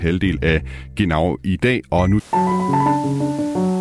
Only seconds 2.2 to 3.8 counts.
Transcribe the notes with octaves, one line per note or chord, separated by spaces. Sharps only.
F#3 A5
B5
F#3
B5
C#3 A5
B5
D4 A5
C#3
D4
D4
F#3